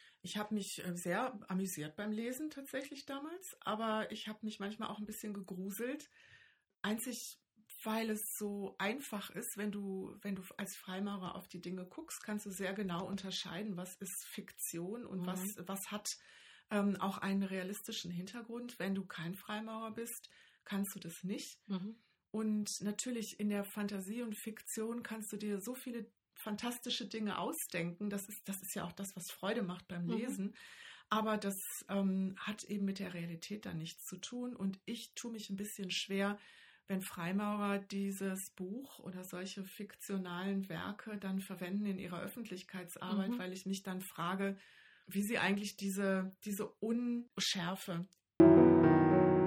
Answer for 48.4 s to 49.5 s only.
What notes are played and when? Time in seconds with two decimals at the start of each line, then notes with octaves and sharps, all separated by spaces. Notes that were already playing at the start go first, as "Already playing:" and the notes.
Already playing: F#2 D#3 F#3 E4
48.57 B3
48.83 D#3
49.11 F#3